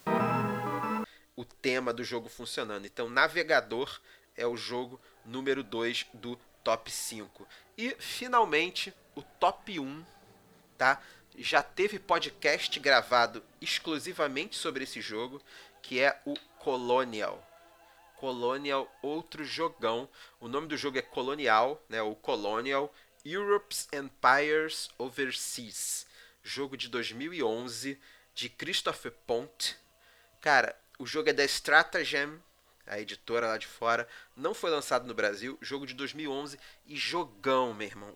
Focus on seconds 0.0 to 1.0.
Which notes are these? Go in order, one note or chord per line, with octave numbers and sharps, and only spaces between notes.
E3 G3 A#3 A#4 B4 D#5
B2 G#3 E6
G#4
D4 B4
A3 B4 E6